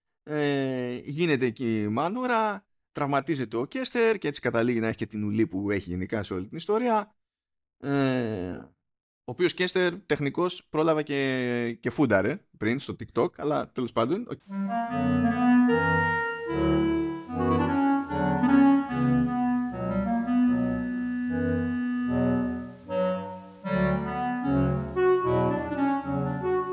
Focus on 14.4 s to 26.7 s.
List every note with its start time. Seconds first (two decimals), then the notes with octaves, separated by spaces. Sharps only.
14.49 G3
14.68 A#3
14.89 F#2 D3 F#3 B3
15.22 A#3
15.29 B3
15.69 F#2 E3 A#4
16.48 D2 D3 F#3 E4
17.27 F#2 B3
17.33 E3
17.40 F#4
17.49 E4
17.58 D4
17.67 C#4
18.07 E2 D3 F#3 D4
18.41 B3
18.47 C#4
18.86 C#2 C#3 E3 B3
19.26 B3
19.66 C#2 B2 F#3
19.86 G3
20.06 A#3
20.25 B3
20.45 C#2 B2 F#3 B3
21.25 F#2 E3
22.05 E2 B2 F#3
22.85 G2 F#3
23.64 D2 D3 F#3 G3
24.03 B3
24.43 D2 C#3 F#3 C#4
24.97 F#4
25.22 E2 B2 F#3 E4
25.50 D4
25.70 D4
25.76 C#4
26.03 E2 C#3 F#3 C#4
26.23 D4
26.42 F#4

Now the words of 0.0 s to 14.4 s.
ε, γίνεται εκεί η μάνουρα τραυματίζεται ο Κρέστερ και έτσι καταλήγει να έχει και την ουλή που έχει γενικά σε όλη την ιστορία ε, ο οποίος Κρέστερ τεχνικώς πρόλαβε και, και φούνταρε πριν στο TikTok αλλά τέλος πάντων, OK